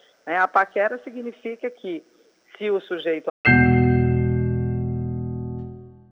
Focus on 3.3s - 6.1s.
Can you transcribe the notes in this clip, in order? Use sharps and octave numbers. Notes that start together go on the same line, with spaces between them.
E1 B2 G6 C7 E7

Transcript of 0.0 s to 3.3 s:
Né? A paquera significa que se o sujeito